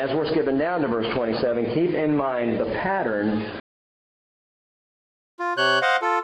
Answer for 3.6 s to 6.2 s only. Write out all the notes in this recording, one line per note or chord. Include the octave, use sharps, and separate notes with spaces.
F4
C3 C#5 F#6 G6
C5 D#5 F5 F#5
F4 A4